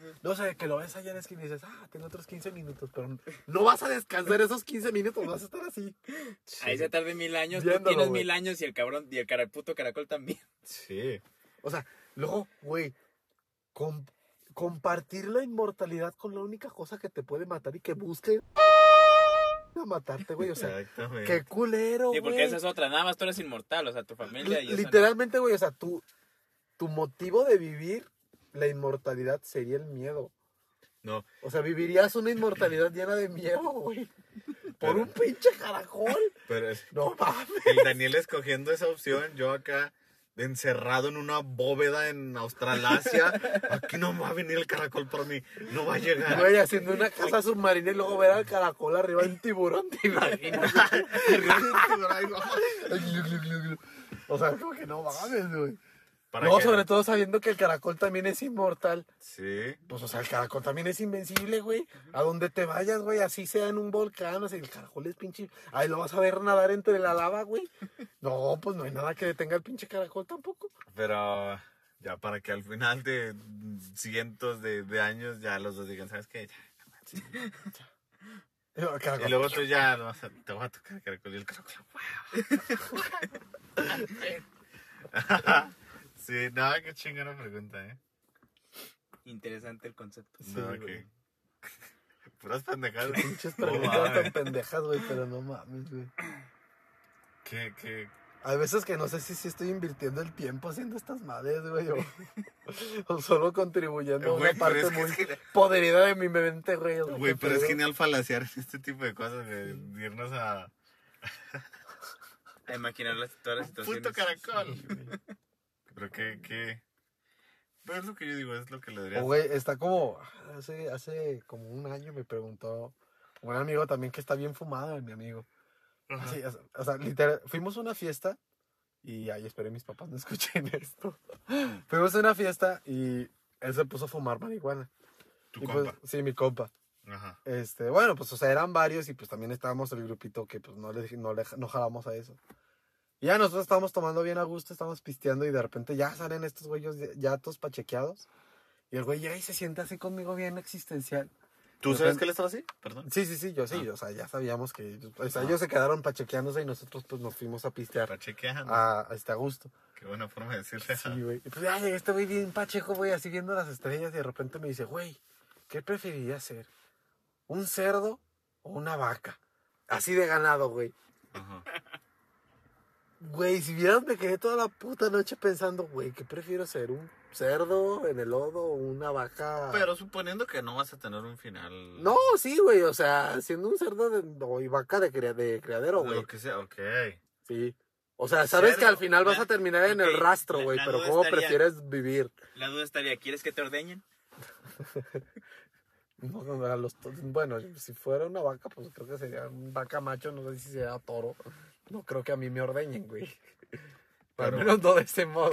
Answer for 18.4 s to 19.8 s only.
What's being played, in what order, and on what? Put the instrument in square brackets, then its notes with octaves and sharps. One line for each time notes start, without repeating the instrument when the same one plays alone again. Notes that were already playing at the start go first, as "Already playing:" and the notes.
[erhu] D#5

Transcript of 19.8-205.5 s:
a matarte, güey. O sea, qué culero, Sí, porque güey. esa es otra, nada más tú eres inmortal, o sea, tu familia y no. Literalmente, güey, o sea, tu, tu motivo de vivir la inmortalidad sería el miedo. No, O sea, vivirías una inmortalidad llena de miedo, güey. Por un pinche caracol. pero es. No mames. El Daniel escogiendo esa opción, yo acá encerrado en una bóveda en Australasia. Aquí no va a venir el caracol por mí, no va a llegar. Güey, haciendo una casa submarina y luego ver al caracol arriba de un tiburón, te imaginas. o sea, como que no mames, güey. ¿Para No, sobre todo sabiendo que el caracol también es inmortal. Sí. Pues, o sea, el caracol también es invencible, güey. A donde te vayas, güey, así sea en un volcán, o sea, el caracol es pinche... Ahí lo vas a ver nadar entre la lava, güey. No, pues no hay nada que detenga al pinche caracol tampoco. Pero Ya para que al final de cientos de, de años ya los dos digan, ¿sabes qué? Ya. Y luego, caracol. Y luego tú ya no vas a- te vas a tocar caracol y el caracol. sí, no, qué chingona pregunta, ¿eh? Interesante el concepto. Sí, no, güey. que... Puras pendejadas. Pinches preguntas tan pendejas, güey, pero no mames, güey. ¿Qué, qué? Hay veces que no sé si, si estoy invirtiendo el tiempo haciendo estas madres, güey, o, o solo contribuyendo a Güey, una pero parte muy genial. poderida de mi mente, güey. Güey, pero es genial falaciar este tipo de cosas, de irnos a... A imaginar las, todas las Un situaciones. puto caracol. Pero que, que... Pero es lo que yo digo, es lo que le diría. güey, está como, hace, hace como un año me preguntó un amigo también que está bien fumado, mi amigo. Así, o sea, o sea, literal, fuimos a una fiesta y ay, esperé mis papás no escuchen esto. fuimos a una fiesta y él se puso a fumar marihuana. Tu Y compa. pues, sí, mi compa. Ajá. Este, bueno, pues, o sea, eran varios y pues también estábamos el grupito que pues no le, no le, no jalamos a eso. Y ya nosotros estábamos tomando bien a gusto, estábamos pisteando y de repente ya salen estos güeyes ya- todos pachequeados. Y el güey llega y se sienta así conmigo bien existencial. ¿Tú sabes que él estaba así? Perdón. Sí, sí, sí, yo sí, o sea, ya sabíamos que, o sea, ellos se quedaron pachequeándose y nosotros pues nos fuimos a pistear Para chequeando. a, a este a gusto. Qué buena forma de decirle. Sí, güey. Y pues ya llega este güey bien pacheco, güey, así viendo las estrellas y de repente me dice, güey, ¿qué preferirías ser? ¿Un cerdo o una vaca? Así de ganado, güey. Ajá. Güey, si vieras, me quedé toda la puta noche pensando, güey, ¿qué prefiero ser? ¿Un cerdo en el lodo o una vaca? Pero suponiendo que no vas a tener un final. No, sí, güey, o sea, siendo un cerdo de, o y vaca de, crea- de criadero, de güey. Lo que sea, ok. Sí. O sea, sabes Cerdo, que al final vas a terminar en el rastro, güey, pero ¿cómo estaría- prefieres vivir? La duda estaría, ¿quieres que te ordeñen? No, no, a los bueno, si fuera una vaca, pues creo que sería un vaca macho, no sé si sea toro. No creo que a mí me ordeñen, güey. Al Pero- menos no de ese modo.